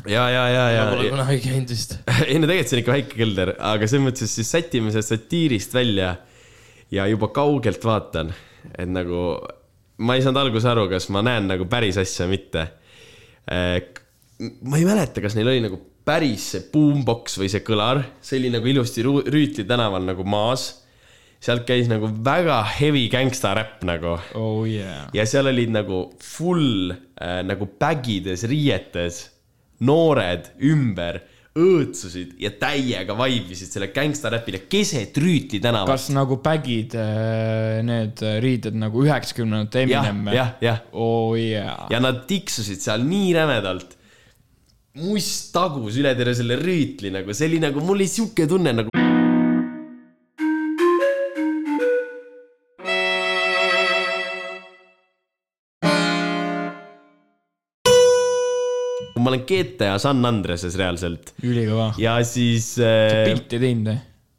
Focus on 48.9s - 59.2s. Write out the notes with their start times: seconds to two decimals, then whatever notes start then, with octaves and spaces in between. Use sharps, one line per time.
48.94 F3 B3 D#4
50.39 D#4
50.79 F4
51.00 C#5
51.36 D#4
51.65 D4
51.79 B4
52.82 F#3 E5
55.82 F3 G#3 D4
57.86 B4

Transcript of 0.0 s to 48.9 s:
ja, ja, ja, ja pole, kunagi käinud vist. ei no tegelikult see on ikka väike kelder, aga selles mõttes siis sätime see satiirist välja ja juba kaugelt vaatan, et nagu ma ei saanud alguses aru, kas ma näen nagu päris asja või mitte. ma ei mäleta, kas neil oli nagu päris see boombox või see kõlar, see oli nagu ilusti Rüütli tänaval nagu maas. sealt käis nagu väga heavy gangsta räpp nagu oh yeah. ja seal olid nagu full äh, nagu bagides, riietes noored ümber, õõtsusid ja täiega vaibisid selle gangsta räpile keset Rüütli tänavat. kas nagu bagid, need riided nagu üheksakümnendate jah, Eminem? jah, jah. oh yeah. ja nad tiksusid seal nii rämedalt. must tagus üle terve selle Rüütli nagu, see oli nagu, mul oli sihuke tunne, nagu